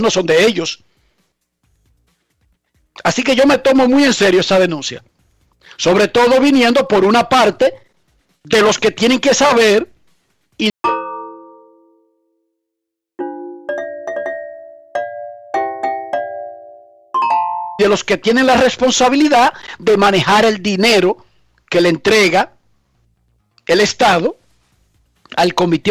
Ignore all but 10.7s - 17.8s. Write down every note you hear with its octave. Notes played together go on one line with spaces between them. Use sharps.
E4 A4 C5 A#5 D6
D4 F4 C5
D5
E5
E5
D5
E5
D5 F5
E4 G4 C5 E5 G5
E5 G5
D5 F5
C6
A#5
F5 A5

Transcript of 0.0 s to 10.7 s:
no son de ellos. Así que yo me tomo muy en serio esa denuncia. Sobre todo viniendo por una parte de los que tienen que saber y